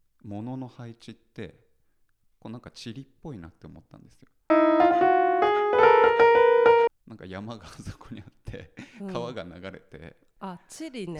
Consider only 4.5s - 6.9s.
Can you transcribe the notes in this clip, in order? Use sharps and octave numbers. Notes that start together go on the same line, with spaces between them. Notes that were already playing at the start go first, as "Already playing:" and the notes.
Already playing: D#4 E4
F4
F4
F#4
G#4
B4
A4
A#4
A#4
A#4
B4
A#4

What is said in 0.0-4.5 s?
物の配置ってこうなんか塵っぽいなって思ったんですよ。